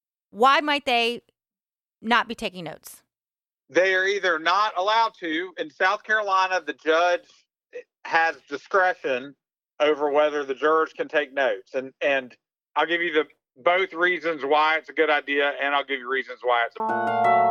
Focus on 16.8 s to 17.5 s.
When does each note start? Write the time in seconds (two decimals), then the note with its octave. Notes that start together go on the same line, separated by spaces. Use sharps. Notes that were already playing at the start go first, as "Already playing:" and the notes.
Already playing: A3
16.89 A#2 F#5
17.07 A#2 F5
17.24 F#3 E5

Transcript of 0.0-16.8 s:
Why might they not be taking notes? they are either not allowed to. In South Carolina, the judge has discretion over whether the jurors can take notes, and and I'll give you the both reasons why it's a good idea, and I'll give you reasons why it's a